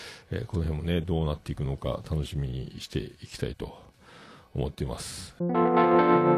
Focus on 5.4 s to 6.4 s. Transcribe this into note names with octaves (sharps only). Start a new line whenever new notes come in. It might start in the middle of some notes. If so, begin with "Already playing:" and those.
Already playing: F3
B3
F4 A4
B3
F4 A4
F3
D4 A4 C5
D3